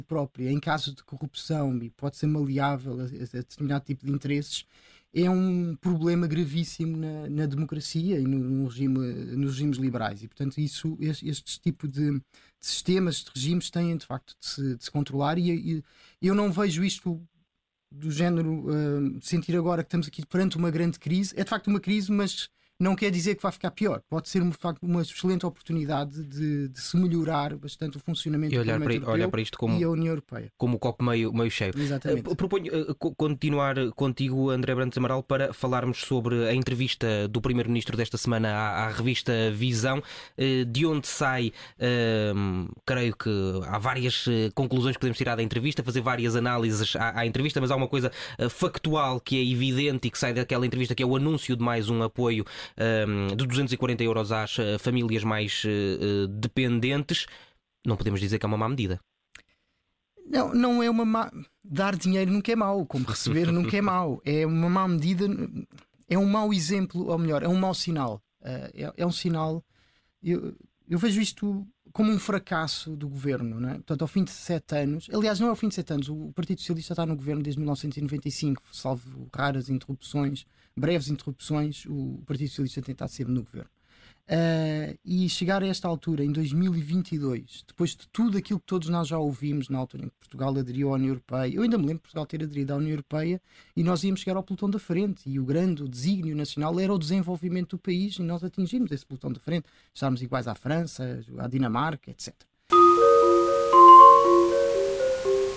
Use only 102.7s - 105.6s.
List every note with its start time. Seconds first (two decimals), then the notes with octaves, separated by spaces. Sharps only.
102.72 F4 D#6
102.97 A#4 C#5
103.22 F4
103.48 A#4 C#5
103.73 F4 C6
103.88 C6
103.99 A#4 C#5 C#6
104.25 F4
104.49 A#4 C#5
104.74 G4
105.00 C5
105.25 G4